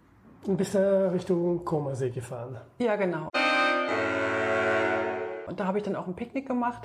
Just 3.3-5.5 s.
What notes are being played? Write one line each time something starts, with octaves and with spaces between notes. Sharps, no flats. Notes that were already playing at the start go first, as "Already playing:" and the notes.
C4 D4 D#4 F4 D#5
F#2 A2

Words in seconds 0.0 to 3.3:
Und bist du Richtung Komersee gefahren. ja genau.